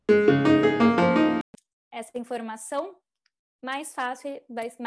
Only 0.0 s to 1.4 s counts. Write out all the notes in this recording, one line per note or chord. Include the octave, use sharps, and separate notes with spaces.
G#3
C#3
D#4
G#4
A#3
F3
D#4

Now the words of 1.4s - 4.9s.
essa informação, mais fácil, vai,